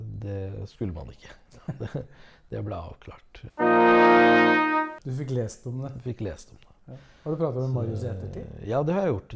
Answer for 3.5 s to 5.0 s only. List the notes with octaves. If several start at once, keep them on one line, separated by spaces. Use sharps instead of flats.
A#2 F3 A#3 D#4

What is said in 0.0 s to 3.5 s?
det skulle man ikke. Det, det, ble avklart.